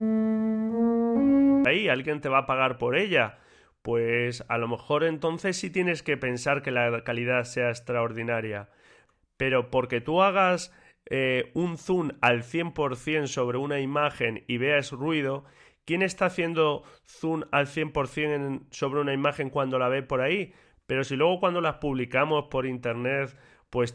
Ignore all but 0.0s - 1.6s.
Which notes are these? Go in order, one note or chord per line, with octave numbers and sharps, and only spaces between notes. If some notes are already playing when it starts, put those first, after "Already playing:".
Already playing: A3
A#3
C#4